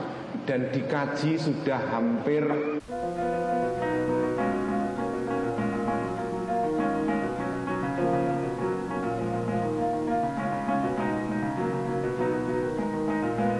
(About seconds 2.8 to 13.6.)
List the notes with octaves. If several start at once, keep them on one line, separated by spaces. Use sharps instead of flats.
B3 F4
F3
B3 F4
F3
B3 F4
B2
F#3 B3 D#4
B2
F#3 B3 D#4
B2
G#3 C#4 F4
B2
G#3 C#4 F4
B2
A#3 C#4
B2
A#3 C#4
A#2
G#3 C#4 F4
A#2
G#3 C#4 F4
F#3
A#3 F4
F#3
A#3 F4
D#3
G#3 C#4 F4
D#3
G#3 C#4 F4
B2
F#3 C#4
B2
F#3 C#4
C#3
F3 A#3
C#3
F3 A#3
B2
F#3 A#3 C#4
B2
F#3 A#3 C#4
A#2
F3 G#3
A#2
F3 G#3
D#3
A#3 F4
D#3
A#3 F4
C#3
G#3 C#4 F4
C#3
G#3 C#4 F4
B2
G#3 D#4
B2
G#3 D#4
C#3
F#3 A#3
C#3
F#3 A#3
B2
F#3 B3 D#4
B2
F#3 B3 D#4
D#3
G#3 D#4
D#3
G#3 D#4
A#2
G#3 B3 F4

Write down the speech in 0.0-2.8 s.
dan dikaji sudah hampir